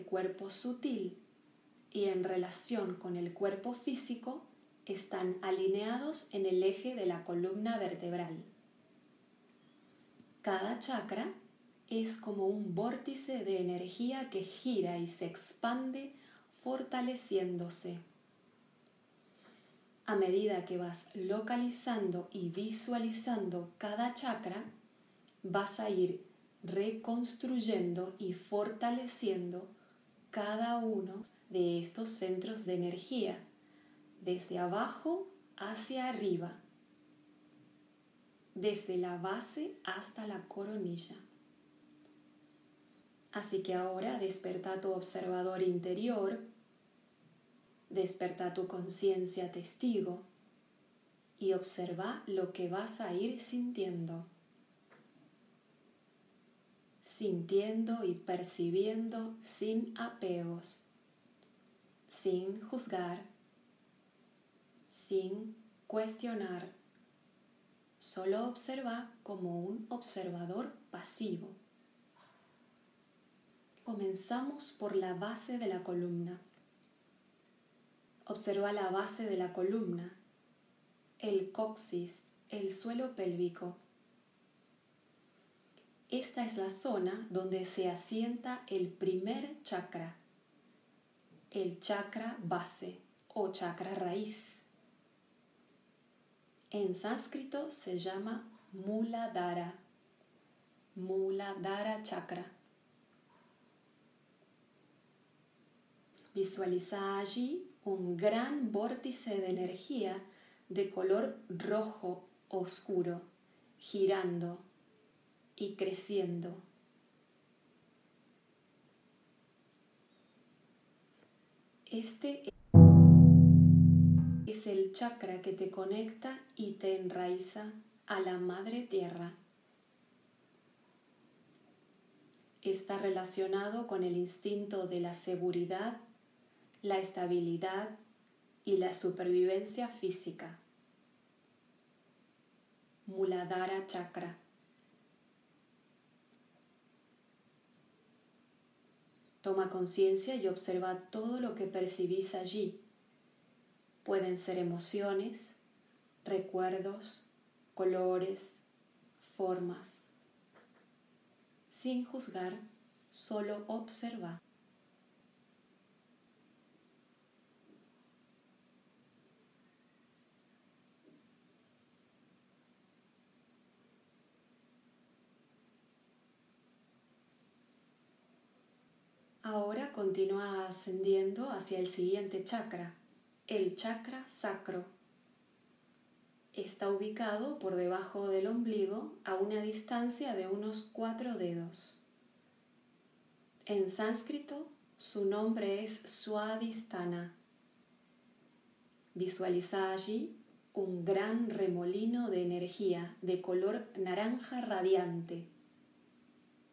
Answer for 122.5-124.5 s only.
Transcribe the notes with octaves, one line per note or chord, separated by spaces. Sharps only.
G2 C#3 E3 B3